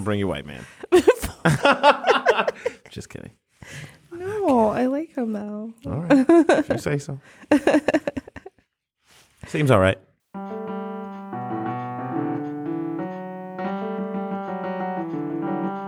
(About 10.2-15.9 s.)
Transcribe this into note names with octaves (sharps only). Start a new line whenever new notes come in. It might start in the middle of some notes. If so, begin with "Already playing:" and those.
G3
A3
G3
B2
A2
B2
C3
E3
D3
E3
F#3
F#3
G3
A3
G3
G3
G3
F#3
F#3
F#3
E3
D3
E3
G3
F#3
G3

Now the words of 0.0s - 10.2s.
bring your white man. Just kidding. no i like him though All right. If you say so. Seems all right.